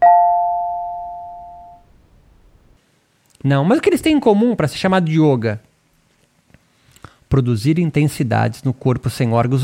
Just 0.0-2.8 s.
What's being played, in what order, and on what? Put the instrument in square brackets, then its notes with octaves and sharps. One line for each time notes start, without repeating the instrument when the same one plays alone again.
[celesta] F5 A5